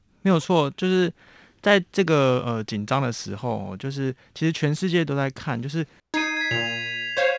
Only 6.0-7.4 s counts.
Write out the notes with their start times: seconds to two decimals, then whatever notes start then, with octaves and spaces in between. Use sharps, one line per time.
6.14 D#4 G#6 C7 D#7
6.37 G#6 B6
6.51 A#2 F7
7.17 C5 C#5 F5